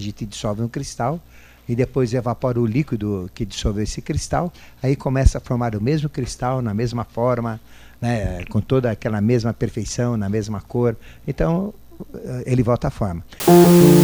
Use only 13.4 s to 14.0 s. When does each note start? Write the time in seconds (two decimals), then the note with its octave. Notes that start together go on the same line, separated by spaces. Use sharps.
13.48 F3
13.64 F3
13.80 D3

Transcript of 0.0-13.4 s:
A gente dissolve um cristal, e depois evapora o líquido que dissolveu esse cristal, aí começa a formar o mesmo cristal na mesma forma, né, com toda aquela mesma perfeição, na mesma cor. Então eh, ele volta à forma.